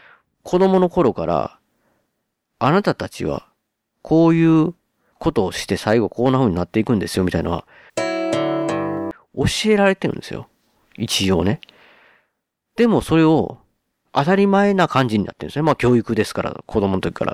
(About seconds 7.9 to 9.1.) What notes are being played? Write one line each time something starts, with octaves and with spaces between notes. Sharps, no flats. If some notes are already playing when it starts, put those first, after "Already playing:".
F#3 E4
D3
G2